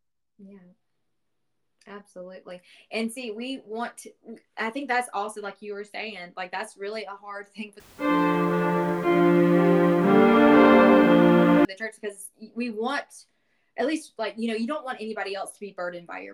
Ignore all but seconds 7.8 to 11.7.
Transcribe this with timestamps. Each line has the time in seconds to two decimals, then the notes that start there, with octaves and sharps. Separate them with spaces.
8.01 D3 F3 D4 C5
8.51 D4
9.02 F3 D4 F4
9.53 G4
10.03 D3 G3 A#3 D4
10.53 C5
11.04 F3 A#3 D4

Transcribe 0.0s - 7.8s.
Yeah. Absolutely. And see, we want to, I think that's also like you were saying, like that's really a hard thing for